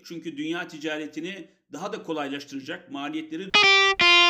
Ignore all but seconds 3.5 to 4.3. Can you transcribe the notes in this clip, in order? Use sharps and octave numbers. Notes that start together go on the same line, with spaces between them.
G#4
G4
F4